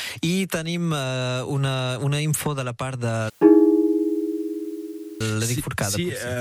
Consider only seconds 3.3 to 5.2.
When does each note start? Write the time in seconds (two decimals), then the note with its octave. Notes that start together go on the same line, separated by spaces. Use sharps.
3.41 D#4 E4 G#4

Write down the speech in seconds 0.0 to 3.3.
I tenim eh, una, una info de la part de